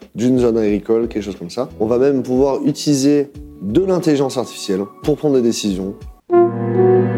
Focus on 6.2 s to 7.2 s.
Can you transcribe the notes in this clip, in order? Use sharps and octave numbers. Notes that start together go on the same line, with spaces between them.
A#2 G3 B3 F4
F#4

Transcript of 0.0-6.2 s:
d'une zone agricole, quelque chose comme ça. On va même pouvoir utiliser de l'intelligence artificielle pour prendre des décisions